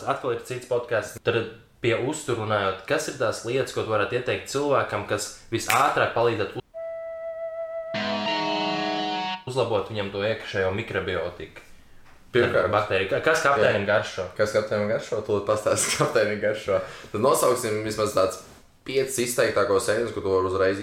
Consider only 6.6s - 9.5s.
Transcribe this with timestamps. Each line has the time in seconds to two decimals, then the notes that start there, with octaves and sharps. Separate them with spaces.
6.74 E5
7.95 G#2 B3
8.26 E3 G#3 D#4 F#5 A#5